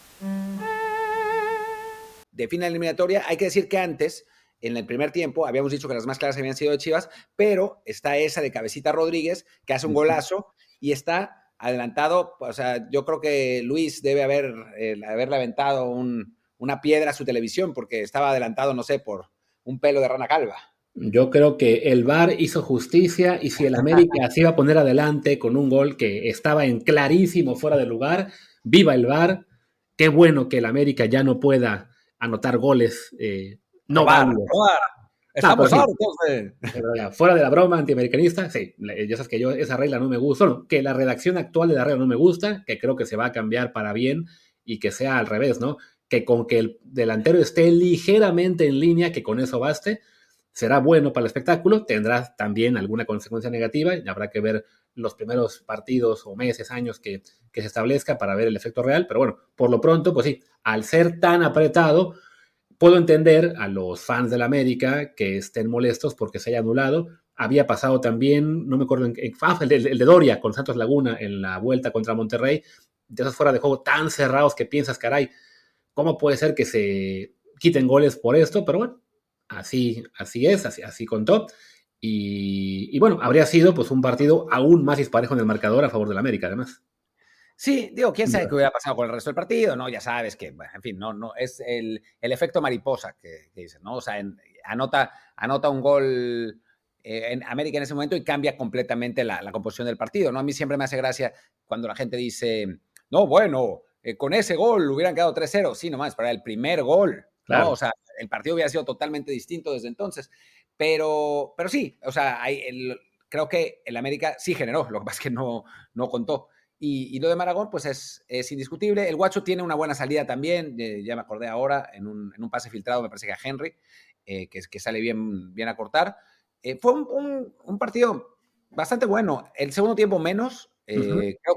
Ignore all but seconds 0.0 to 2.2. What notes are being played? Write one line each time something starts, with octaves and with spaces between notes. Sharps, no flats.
G3
A4